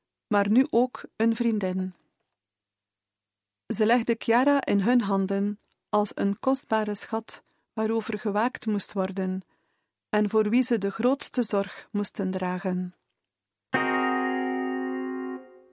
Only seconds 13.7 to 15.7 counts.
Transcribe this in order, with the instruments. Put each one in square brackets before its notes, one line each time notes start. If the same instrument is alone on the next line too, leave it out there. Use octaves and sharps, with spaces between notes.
[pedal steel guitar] C4 F#4 G#4 A#4 D#5